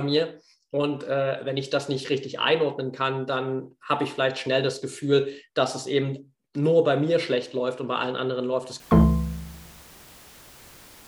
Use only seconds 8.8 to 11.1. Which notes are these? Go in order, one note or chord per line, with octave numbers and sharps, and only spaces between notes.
C#2 E3 A3 C6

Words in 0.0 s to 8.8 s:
mir. Und äh, wenn ich das nicht richtig einordnen kann, dann habe ich vielleicht schnell das Gefühl, dass es eben nur bei mir schlecht läuft und bei allen anderen läuft es